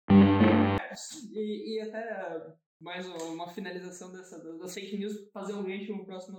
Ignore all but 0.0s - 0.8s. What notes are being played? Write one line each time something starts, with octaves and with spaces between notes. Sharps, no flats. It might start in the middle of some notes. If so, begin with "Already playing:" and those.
G2 G3
A3